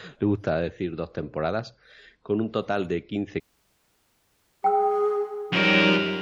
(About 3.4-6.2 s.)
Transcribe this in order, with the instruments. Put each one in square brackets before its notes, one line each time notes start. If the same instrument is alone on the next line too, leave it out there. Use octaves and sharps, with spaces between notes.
[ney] G#4 [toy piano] G5 E6
[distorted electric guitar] F#2 A#4 [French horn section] F3 G3 D#4 [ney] C#5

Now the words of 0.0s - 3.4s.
le gusta decir dos temporadas, con un total de 15